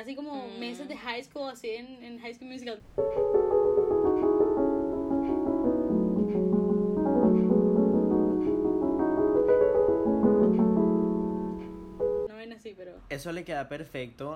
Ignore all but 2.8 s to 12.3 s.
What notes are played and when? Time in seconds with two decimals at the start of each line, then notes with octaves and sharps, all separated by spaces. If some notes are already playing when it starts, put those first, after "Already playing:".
2.98 A4 C#5
3.16 G#4 B4
3.34 F#4 A4
3.51 G#4 B4
3.64 G#4 B4
3.77 F#4 A4
3.91 E4 G#4
4.04 D#4 F#4
4.21 E4 G#4
4.39 F#4 A4
4.57 C#4 E4
4.93 C#4 E4
5.10 C#4 E4
5.28 D#4 F#4
5.46 C#4 E4
5.64 B3 D#4
5.90 F#3 A3
6.16 G#3
6.35 F#3
6.52 G#3
6.69 G#3
6.97 D#4
7.05 C#4
7.15 B3
7.22 F#3 A3
7.50 G#3 B3
7.76 A3 C#4
7.93 B3 D#4
8.11 D#4 F#4
8.28 D#4 F#4
8.46 E4 G#4
8.65 D#4 F#4
8.81 C#4 E4
8.99 D#4 F#4
9.17 E4 G#4
9.34 G#4 B4
9.48 B4 D#5
9.61 A4 C#5
9.74 G#4 B4
9.88 E4 G#4
10.05 A3 C#4
10.23 G#3 B3
10.41 F#3 A3
10.58 F#3 A3
10.76 E4 G#4
12.00 G#4 B4